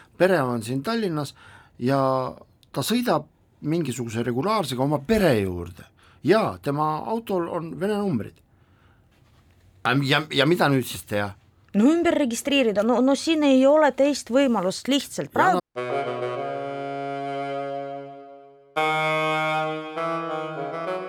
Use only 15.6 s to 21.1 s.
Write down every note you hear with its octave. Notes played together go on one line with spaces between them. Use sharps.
B2
C#3
B2
B2
C#3
D#3
E3
D#3
C#3
E3
F#3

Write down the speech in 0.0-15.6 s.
pere on siin Tallinnas ja ta sõidab mingisuguse regulaarsega oma pere juurde ja tema autol on Vene numbrid. ja, ja mida nüüd siis teha? No ümber registreerida, no, no siin ei ole teist võimalust lihtsalt praegu.